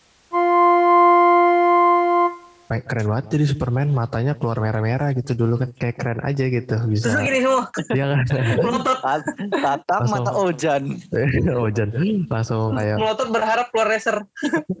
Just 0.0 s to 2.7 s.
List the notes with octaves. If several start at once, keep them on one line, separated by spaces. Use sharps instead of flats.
F4 C6